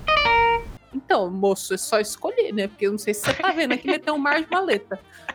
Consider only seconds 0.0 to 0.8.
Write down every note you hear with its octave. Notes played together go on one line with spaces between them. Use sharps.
D#5
D5
A#4